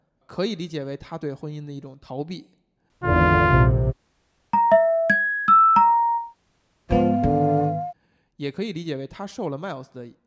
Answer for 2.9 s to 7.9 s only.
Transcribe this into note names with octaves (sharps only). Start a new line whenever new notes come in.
G#1 E2 D3 F4
A#1 C3
A#5
E5
G#6
E6
A#5
G#2 F3 G#3 B3 F5
D3 D#3